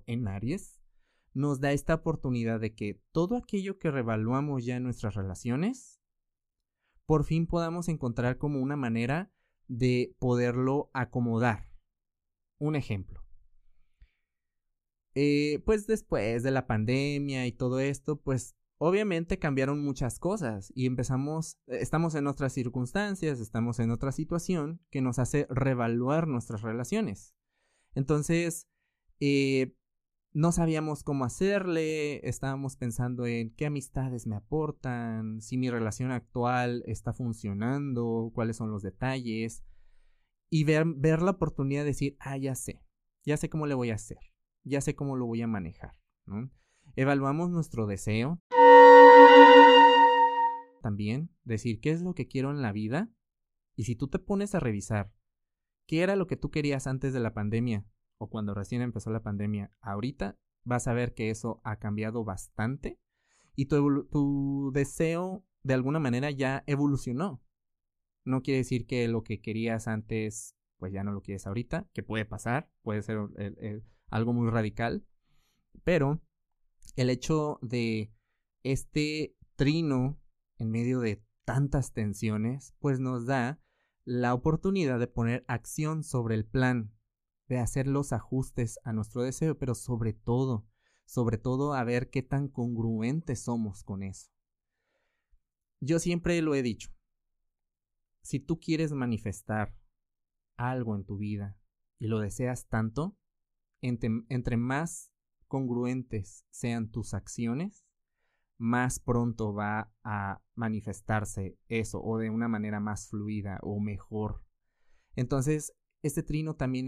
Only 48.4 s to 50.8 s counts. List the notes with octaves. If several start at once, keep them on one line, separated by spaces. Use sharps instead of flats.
C#4 B4 A#5